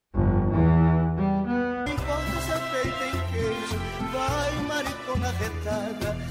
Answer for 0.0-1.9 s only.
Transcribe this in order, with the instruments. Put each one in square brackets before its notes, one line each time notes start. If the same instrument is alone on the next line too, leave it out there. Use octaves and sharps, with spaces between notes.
[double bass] G1 F2
E2 E3
G3
B3